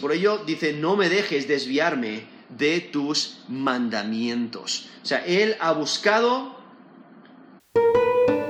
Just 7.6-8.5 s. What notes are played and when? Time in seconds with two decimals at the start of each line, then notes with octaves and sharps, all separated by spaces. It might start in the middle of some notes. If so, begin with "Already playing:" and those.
7.76 A#4
7.95 B4
8.28 D4